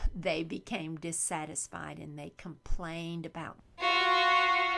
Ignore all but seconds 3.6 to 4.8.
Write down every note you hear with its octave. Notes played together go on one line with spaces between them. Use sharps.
F4 F#4